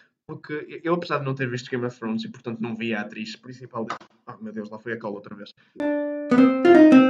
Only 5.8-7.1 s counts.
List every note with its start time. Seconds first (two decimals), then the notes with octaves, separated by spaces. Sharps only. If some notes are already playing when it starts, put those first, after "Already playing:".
Already playing: D4
6.31 B3
6.38 C4
6.65 F4
6.75 D#4
6.92 C4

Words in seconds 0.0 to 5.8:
porque eu, apesar de não ter visto Game of Thrones e, portanto, não vi a atriz principal. De... Oh, meu Deus, lá foi a cola outra vez.